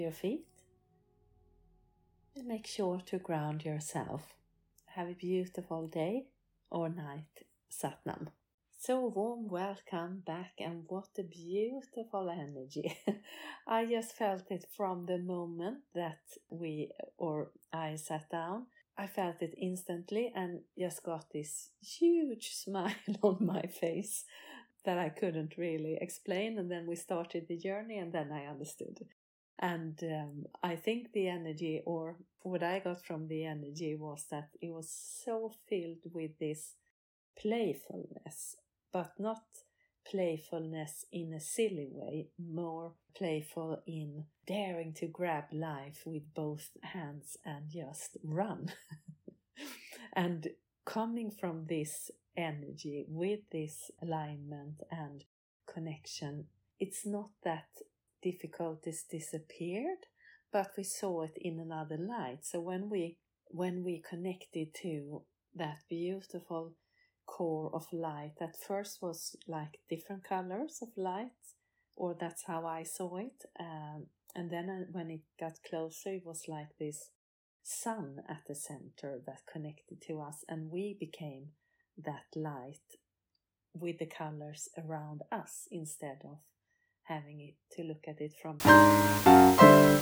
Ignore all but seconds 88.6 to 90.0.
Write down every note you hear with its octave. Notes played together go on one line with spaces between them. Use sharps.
G#2 D4 A#5 C6 G6
F#2 F#4 F5 A5
D3 G3 C5 E5 C6